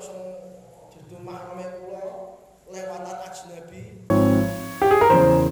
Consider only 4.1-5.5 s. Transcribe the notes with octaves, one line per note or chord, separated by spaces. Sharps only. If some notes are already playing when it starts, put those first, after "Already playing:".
Already playing: G#1 G#2 F3 C4 C#5
G4
G#4
A#4
E2 C#3 E3 C5